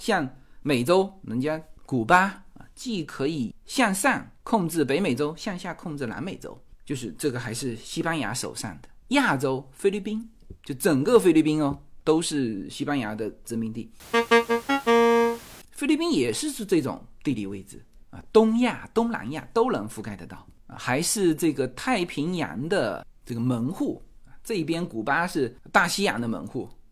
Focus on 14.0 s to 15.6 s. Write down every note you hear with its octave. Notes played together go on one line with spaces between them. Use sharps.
A#3
A#3
A#3
C#4
A#3